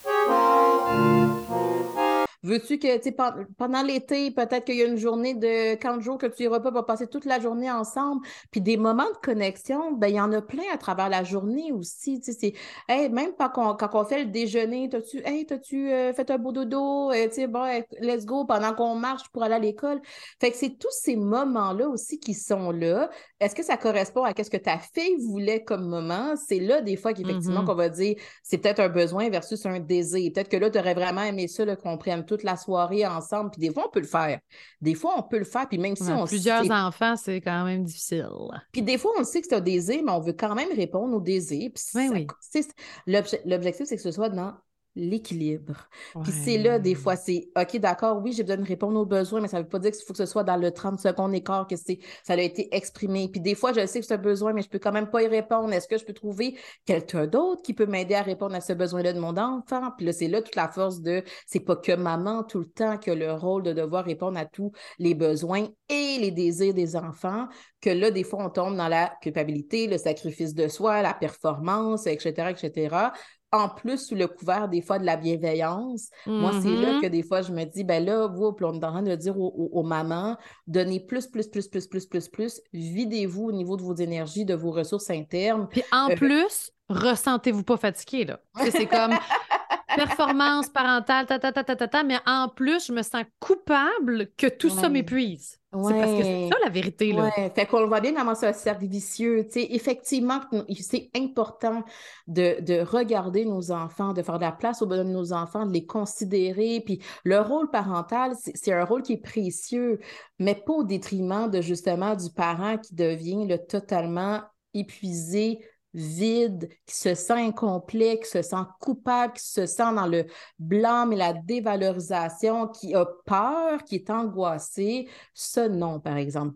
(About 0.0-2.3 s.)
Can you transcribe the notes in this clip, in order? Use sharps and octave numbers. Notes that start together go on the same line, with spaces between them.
G4 G#4 C#5 G5
A#3 C4 C#4 F4 A#4 C5
D2 A#2 F4 F5 A5
B2 F3 A#3
D#4 G4 C5 F5 G#5 A#5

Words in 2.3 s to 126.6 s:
Veux-tu que, tu pendant l'été, peut-être qu'il y a une journée de 40 jours que tu iras pas, pour passer toute la journée ensemble. Puis des moments de connexion, ben, il y en a plein à travers la journée aussi. Tu sais, même quand on, quand on fait le déjeuner, t'as-tu, hey, t'as-tu euh, fait un beau dodo? Euh, tu sais, bon, let's go pendant qu'on marche pour aller à l'école. Fait que c'est tous ces moments-là aussi qui sont là. Est-ce que ça correspond à qu'est-ce que ta fille voulait comme moment? C'est là, des fois, qu'effectivement, mm-hmm. qu'on va dire, c'est peut-être un besoin versus un désir. Peut-être que là, tu aurais vraiment aimé ça, qu'on prenne toute la soirée ensemble. Puis des fois, on peut le faire. Des fois, on peut le faire. Puis même si on Plusieurs enfants, c'est quand même difficile. Puis des fois, on sait que c'est un désir, mais on veut quand même répondre au désir. Puis oui, oui. L'objectif, c'est que ce soit dans l'équilibre. Puis c'est là, des fois, c'est OK, d'accord, oui, j'ai besoin de répondre aux besoins, mais ça veut pas dire qu'il faut que ce soit dans le 30 secondes écart que c'est ça a été exprimé. Puis des fois, je sais que c'est un besoin, mais je peux quand même pas y répondre. Est-ce que je peux trouver quelqu'un d'autre qui peut m'aider à répondre à ce besoin-là de mon enfant? Puis là, c'est là toute la force de c'est pas que maman tout le temps qui a le rôle de devoir répondre à tous les besoins et les désirs des enfants, que là, des fois, on tombe dans la culpabilité, le sacrifice de soi, la performance, etc., etc en plus sous le couvert des fois de la bienveillance. Moi, c'est là mm-hmm. que des fois je me dis, ben là, vous, on est en train de dire aux, mamans, donnez plus, plus, plus, plus, plus, plus, plus, videz-vous au niveau de vos énergies, de vos ressources internes. Puis en euh, plus, ressentez-vous pas fatigué, là. c'est comme performance parentale, ta, ta, ta, ta, ta, mais en plus, je me sens coupable que tout ça m'épuise. C'est parce que c'est ça la vérité, là. Ouais. Fait qu'on le voit bien comment c'est un cercle vicieux. Tu sais, effectivement, c'est important de, de regarder nos enfants, de faire de la place au besoins de nos enfants, de les considérer. Puis le rôle parental, c'est un rôle qui est précieux, mais pas au détriment de justement du parent qui devient le totalement épuisé, vide, qui se sent incomplet, qui se sent coupable, qui se sent dans le blâme et la dévalorisation, qui a peur, qui est angoissé, ça non, par exemple.